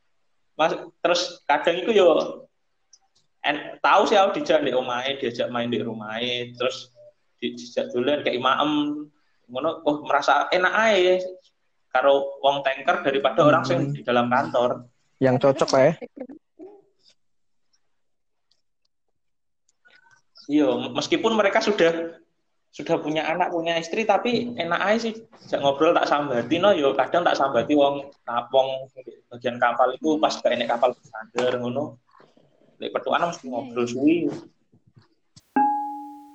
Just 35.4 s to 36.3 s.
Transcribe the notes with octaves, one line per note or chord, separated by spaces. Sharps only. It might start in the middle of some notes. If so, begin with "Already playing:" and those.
D4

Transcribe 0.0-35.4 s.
Mas, terus kadang iku yo en, tahu sih aku dijak di omahe diajak main di rumah terus dijak duluan kayak imam ngono oh merasa enak aja karo wong tanker daripada hmm. orang yang di dalam kantor yang cocok ya iya meskipun mereka sudah sudah punya anak punya istri tapi enak aja sih jak ngobrol tak sambati no yo kadang tak sambati wong wong bagian kapal itu pas gak enek kapal standar ngono Lek petuan mesti ngobrol suwi.